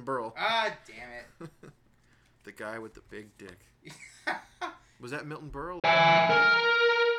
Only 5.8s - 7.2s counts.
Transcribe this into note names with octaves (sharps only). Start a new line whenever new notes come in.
E5 G#5
A#4